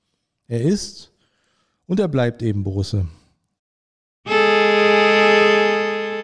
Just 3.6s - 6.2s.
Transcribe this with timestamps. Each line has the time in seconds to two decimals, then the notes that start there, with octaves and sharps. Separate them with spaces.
4.29 G#3 G#4 A4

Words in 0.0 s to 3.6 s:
Er ist und er bleibt eben Borusse.